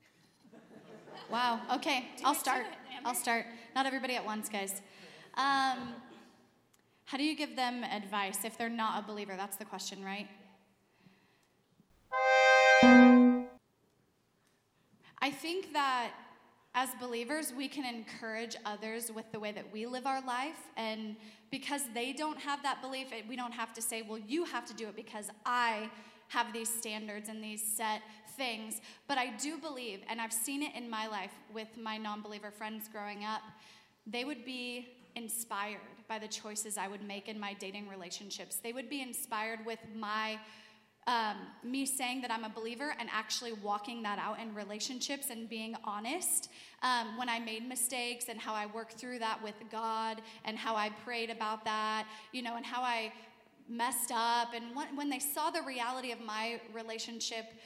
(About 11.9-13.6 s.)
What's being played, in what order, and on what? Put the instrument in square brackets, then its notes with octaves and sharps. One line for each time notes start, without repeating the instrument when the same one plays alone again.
[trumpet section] C5 D#5 G5
[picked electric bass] B3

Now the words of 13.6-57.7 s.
I think that as believers, we can encourage others with the way that we live our life. And because they don't have that belief, we don't have to say, well, you have to do it because I have these standards and these set things. But I do believe, and I've seen it in my life with my non believer friends growing up, they would be inspired by the choices I would make in my dating relationships. They would be inspired with my um, me saying that I'm a believer and actually walking that out in relationships and being honest um, when I made mistakes and how I worked through that with God and how I prayed about that, you know, and how I messed up. And when they saw the reality of my relationship